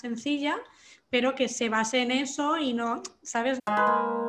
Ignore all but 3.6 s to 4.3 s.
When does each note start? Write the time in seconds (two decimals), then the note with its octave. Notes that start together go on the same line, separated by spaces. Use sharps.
3.67 G#3
3.77 B4
3.87 A#3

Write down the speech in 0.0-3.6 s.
sencilla pero que se base en eso y no, ¿sabes?